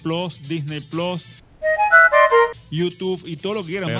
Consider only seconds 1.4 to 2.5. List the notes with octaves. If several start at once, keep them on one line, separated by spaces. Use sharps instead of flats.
D#5
G#5
E5 E6 F#6
D5 D#5 C6
A#4 A#5 C6